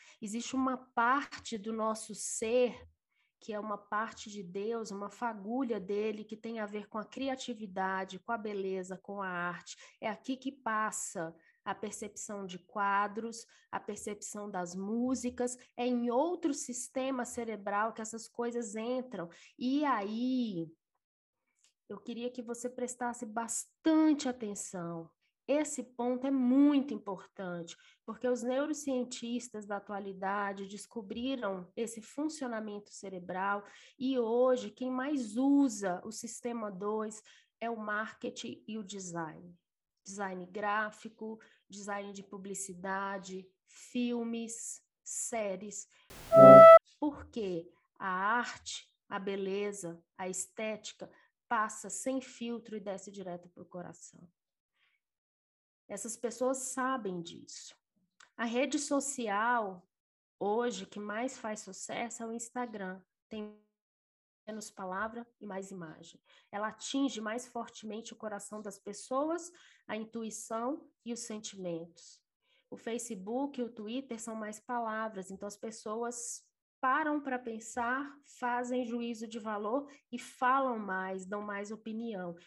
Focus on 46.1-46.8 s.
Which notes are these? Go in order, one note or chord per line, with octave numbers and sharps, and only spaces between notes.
C#3 G3 C4 E5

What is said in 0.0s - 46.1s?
Existe uma parte do nosso ser que é uma parte de Deus, uma fagulha dele que tem a ver com a criatividade, com a beleza, com a arte. É aqui que passa a percepção de quadros, a percepção das músicas, é em outro sistema cerebral que essas coisas entram. E aí, eu queria que você prestasse bastante atenção. Esse ponto é muito importante, porque os neurocientistas da atualidade descobriram esse funcionamento cerebral e hoje quem mais usa o sistema 2 é o marketing e o design. Design gráfico, design de publicidade, filmes, séries,